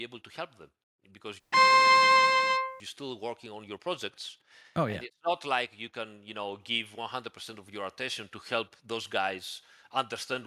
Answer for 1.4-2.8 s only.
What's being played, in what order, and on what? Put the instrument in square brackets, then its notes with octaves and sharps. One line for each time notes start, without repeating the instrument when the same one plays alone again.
[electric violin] C5 C6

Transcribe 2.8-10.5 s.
you're still working on your projects. Oh And yeah. it's not like you can, you know, give 100% of your attention to help those guys understand